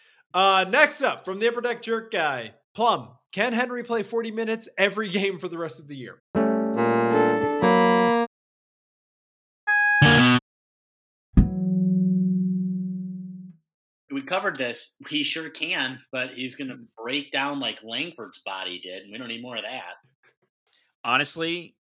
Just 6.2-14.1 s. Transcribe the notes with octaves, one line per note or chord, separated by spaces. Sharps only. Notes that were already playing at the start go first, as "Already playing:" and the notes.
G3 A3 C#4
A#2
D4 A4
F#3 A#3 B5
G#5
D3 A#3
B2
E3 F#3